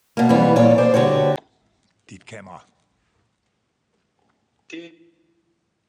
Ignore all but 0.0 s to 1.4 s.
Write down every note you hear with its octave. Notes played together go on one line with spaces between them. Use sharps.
B2 A#3
F2 E3 G3 B3
A#2 A4 C#5 D5
G#4 C5 D5
G2 D3 F#4 G4 C#5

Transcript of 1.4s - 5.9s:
dit kamera. Det